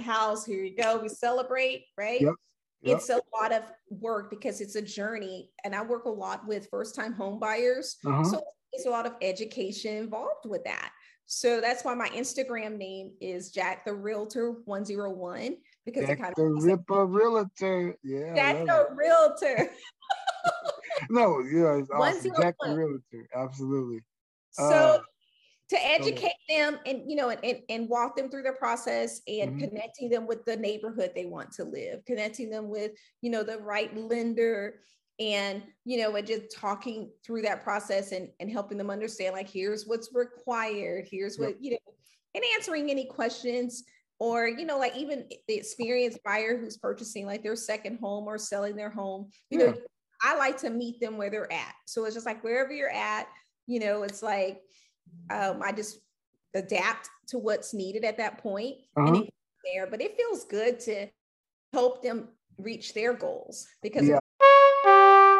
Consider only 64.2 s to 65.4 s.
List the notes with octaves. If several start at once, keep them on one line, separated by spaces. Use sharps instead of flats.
C#5
G4